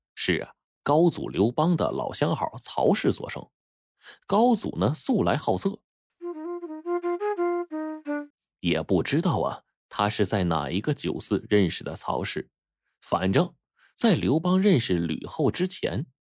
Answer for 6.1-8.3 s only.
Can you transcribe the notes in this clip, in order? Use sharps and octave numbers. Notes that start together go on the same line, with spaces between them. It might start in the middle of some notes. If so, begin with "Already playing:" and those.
F4
D#4
F4
F4
D#4
F4
F4
G#4
F4
D#4
D4